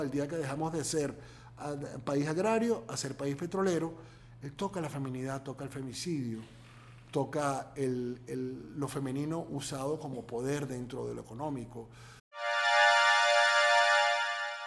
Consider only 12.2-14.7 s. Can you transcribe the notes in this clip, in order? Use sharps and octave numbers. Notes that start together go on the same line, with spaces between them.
D5 F5 G#5 A#5 F#6 A6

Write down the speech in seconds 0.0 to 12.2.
el día que dejamos de ser país agrario a ser país petrolero, él toca la feminidad, toca el femicidio, toca el, el, lo femenino usado como poder dentro de lo económico,